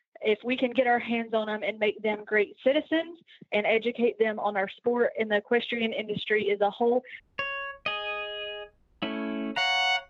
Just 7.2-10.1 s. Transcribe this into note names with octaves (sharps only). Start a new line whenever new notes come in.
C#5
G#4 D#5
A3 C#4 E4
C#5 F5 F#5 A#5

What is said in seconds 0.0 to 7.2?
if we can get our hands on them and make them great citizens and educate them on our sport and the equestrian industry as a whole,